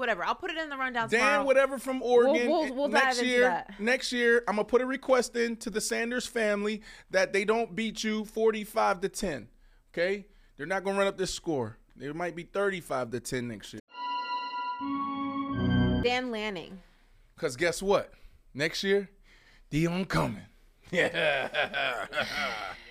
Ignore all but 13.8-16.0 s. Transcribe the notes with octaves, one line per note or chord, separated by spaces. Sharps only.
B5 F6
C#4 C#6
B1 F#2 B2 G6